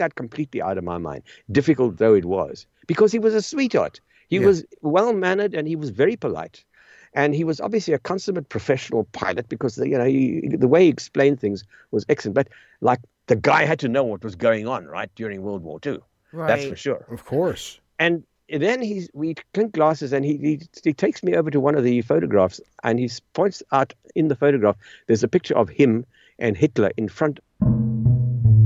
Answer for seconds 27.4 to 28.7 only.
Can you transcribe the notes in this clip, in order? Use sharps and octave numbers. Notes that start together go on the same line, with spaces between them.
G#3
B2 A3
B2
A2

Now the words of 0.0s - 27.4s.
that completely out of my mind, difficult though it was, because he was a sweetheart. He Yeah. was well mannered and he was very polite, and he was obviously a consummate professional pilot because you know he, the way he explained things was excellent. But like the guy had to know what was going on right during World War II. That's for sure Of course. and then he's we clink glasses and he, he he takes me over to one of the photographs and he points out in the photograph there's a picture of him and Hitler in front